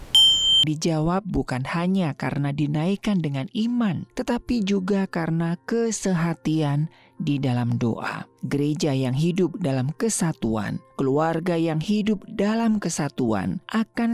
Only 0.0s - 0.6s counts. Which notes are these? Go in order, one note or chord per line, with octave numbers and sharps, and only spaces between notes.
G7